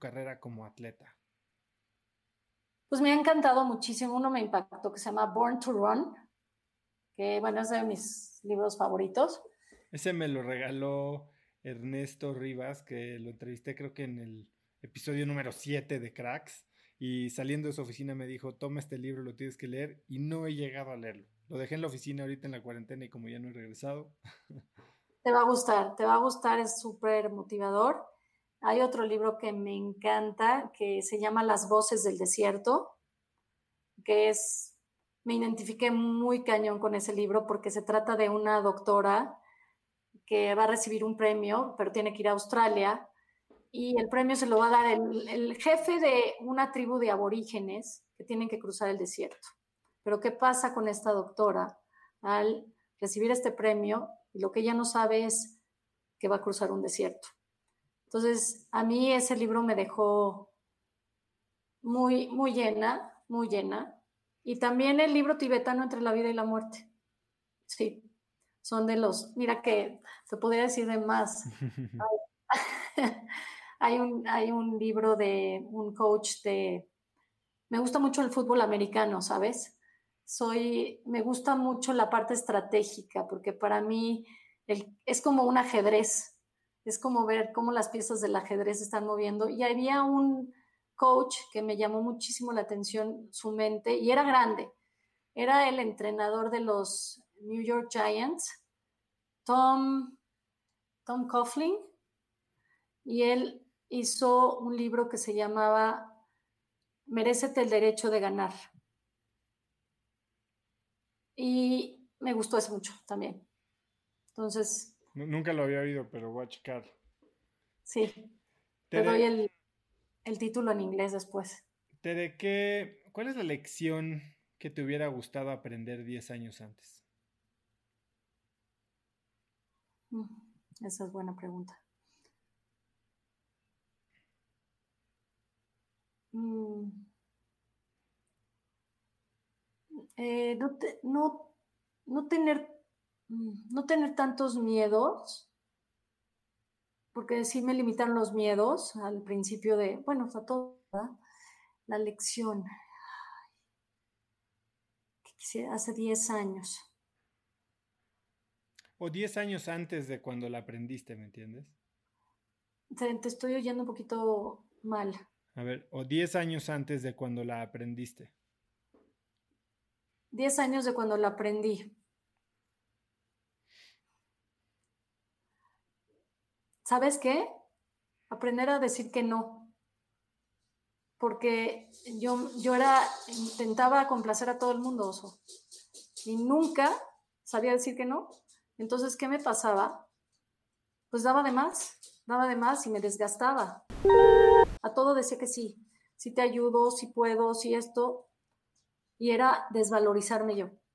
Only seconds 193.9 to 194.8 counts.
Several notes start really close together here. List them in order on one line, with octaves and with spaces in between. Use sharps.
G4 A#5 A#4 G5 A4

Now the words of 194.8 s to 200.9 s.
A todo decía que sí. Si te ayudo, si puedo, si esto. Y era desvalorizarme yo.